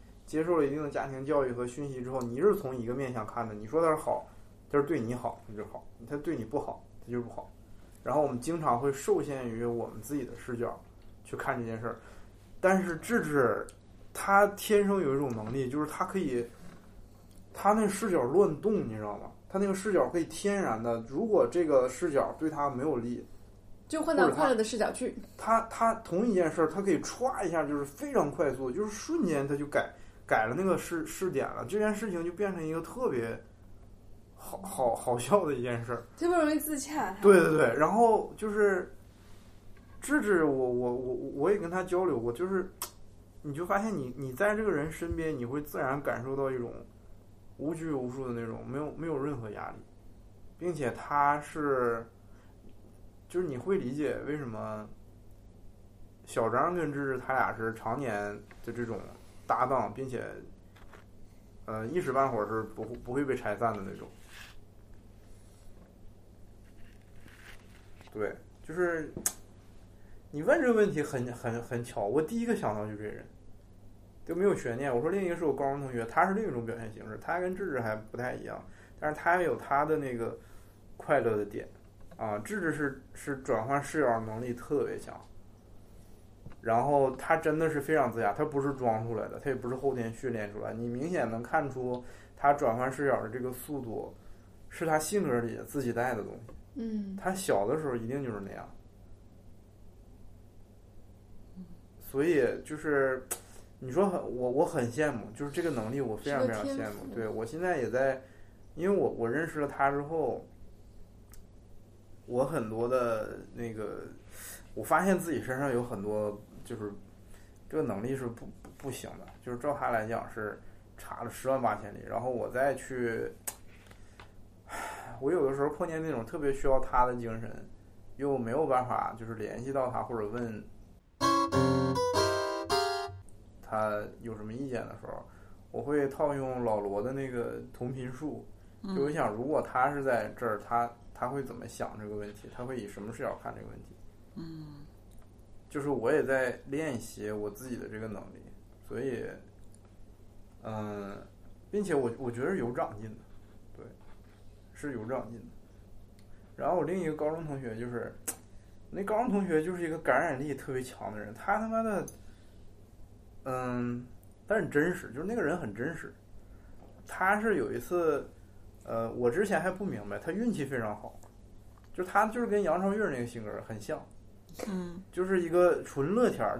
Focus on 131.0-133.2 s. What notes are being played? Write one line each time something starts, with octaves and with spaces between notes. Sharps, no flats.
C#4 E4 C5 C#5
F2 C3 C#4
B4
D#4 E4 G4 A#4 C5
F4 G4 G#4 F5 A#5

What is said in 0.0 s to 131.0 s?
接受了一定的家庭教育和熏习之后，你是从一个面相看的。你说它是好，它是对你好，你就好；他对你不好，他就是不好。然后我们经常会受限于我们自己的视角去看这件事儿，但是智智他天生有一种能力，就是他可以，他那个视角乱动，你知道吗？他那个视角可以天然的，如果这个视角对他没有利，就换到快乐的视角去。他他同一件事儿，他可以歘一下，就是非常快速，就是瞬间他就改改了那个视视点了，这件事情就变成一个特别好好好笑的一件事儿。特别容易自洽。对对对，然后就是智智，我我我我也跟他交流过，就是你就发现你你在这个人身边，你会自然感受到一种无拘无束的那种，没有没有任何压力，并且他是就是你会理解为什么小张跟智智他俩是常年的这种搭档，并且呃一时半会儿是不会不会被拆散的那种。对，就是你问这个问题很很很巧，我第一个想到就这人，就没有悬念。我说另一个是我高中同学，他是另一种表现形式，他跟智智还不太一样，但是他也有他的那个快乐的点啊。智智是是转换视角能力特别强，然后他真的是非常自洽，他不是装出来的，他也不是后天训练出来，你明显能看出他转换视角的这个速度是他性格里自己带的东西。嗯，他小的时候一定就是那样，所以就是你说很我我很羡慕，就是这个能力我非常非常羡慕。对我现在也在，因为我我认识了他之后，我很多的那个，我发现自己身上有很多就是这个能力是不不不行的，就是照他来讲是差了十万八千里，然后我再去。我有的时候碰见那种特别需要他的精神，又没有办法就是联系到他或者问